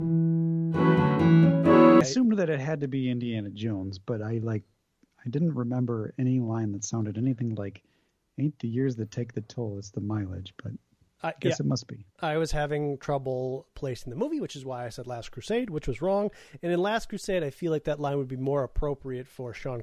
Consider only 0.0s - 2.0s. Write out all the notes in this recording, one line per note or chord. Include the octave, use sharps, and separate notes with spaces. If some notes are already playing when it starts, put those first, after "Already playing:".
Already playing: E3
E3 F#3 A3 C#4 F#4 B4
D3
E3
C#4
F#3 B3 D4 E4 G#4 C#5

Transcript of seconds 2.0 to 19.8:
assumed that it had to be Indiana Jones, but I like I didn't remember any line that sounded anything like "Ain't the years that take the toll; it's the mileage." But I, I guess yeah, it must be. I was having trouble placing the movie, which is why I said Last Crusade, which was wrong. And in Last Crusade, I feel like that line would be more appropriate for Sean